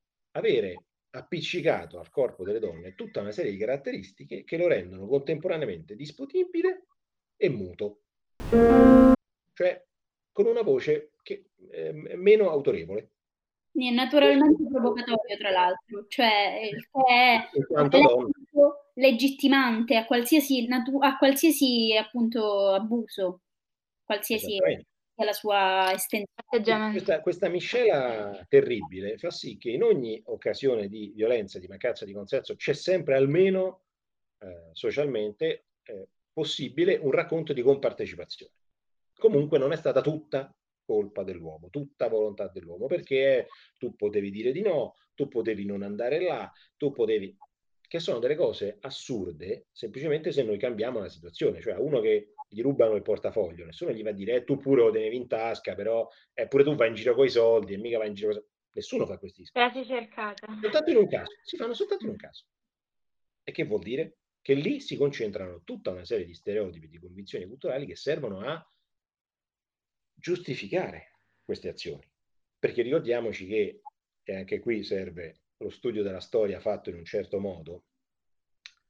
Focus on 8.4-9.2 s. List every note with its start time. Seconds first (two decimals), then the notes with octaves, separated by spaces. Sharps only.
8.52 A#3
8.70 C4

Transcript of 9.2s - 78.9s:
cioè con una voce che è meno autorevole. È naturalmente provocatorio, tra l'altro, cioè che è legittimante a qualsiasi, natu- a qualsiasi appunto abuso, qualsiasi la sua estensione. Questa, questa miscela terribile fa sì che in ogni occasione di violenza, di mancanza di consenso, c'è sempre almeno eh, socialmente eh, possibile un racconto di compartecipazione. Comunque non è stata tutta colpa dell'uomo, tutta volontà dell'uomo, perché tu potevi dire di no, tu potevi non andare là, tu potevi che sono delle cose assurde semplicemente se noi cambiamo la situazione, cioè uno che gli rubano il portafoglio, nessuno gli va a dire eh, tu pure lo tenevi in tasca, però eh, pure tu vai in giro con i soldi e mica vai in giro con... Nessuno fa questi discorsi. Cercata. Soltanto in un caso, si fanno soltanto in un caso. E che vuol dire? Che lì si concentrano tutta una serie di stereotipi, di convinzioni culturali che servono a giustificare queste azioni. Perché ricordiamoci che, e anche qui serve lo studio della storia fatto in un certo modo,